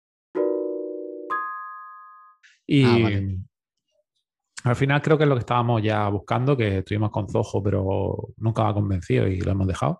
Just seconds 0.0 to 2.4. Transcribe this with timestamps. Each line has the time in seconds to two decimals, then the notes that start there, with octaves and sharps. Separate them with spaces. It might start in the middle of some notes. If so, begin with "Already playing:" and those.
0.35 D#4 F4 F#4 A#4 B4 D5
1.30 C6 D#6 G#6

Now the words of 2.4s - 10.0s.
Y Ah, vale. al final creo que es lo que estábamos ya buscando, que estuvimos con Zoho, pero nunca me ha convencido y lo hemos dejado.